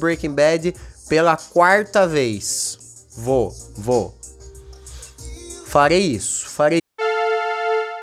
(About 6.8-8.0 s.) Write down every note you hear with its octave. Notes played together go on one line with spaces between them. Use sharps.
A4 F5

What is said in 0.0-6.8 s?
Breaking Bad pela quarta vez. Vou, vou. Farei isso, farei